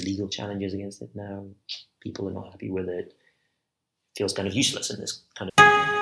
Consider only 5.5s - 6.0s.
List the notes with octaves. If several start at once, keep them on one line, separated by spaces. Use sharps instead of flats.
G#4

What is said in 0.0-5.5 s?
legal challenges against it now, people are not happy with it, feels kind of useless in this kind